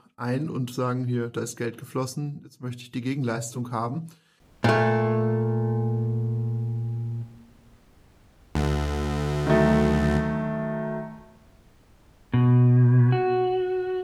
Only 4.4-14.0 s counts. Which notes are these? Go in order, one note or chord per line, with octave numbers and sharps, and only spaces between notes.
A#2 A3
D2
D#3 F#3 A3
B2
F#4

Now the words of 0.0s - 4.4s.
ein und sagen hier, da ist Geld geflossen, jetzt möchte ich die Gegenleistung haben.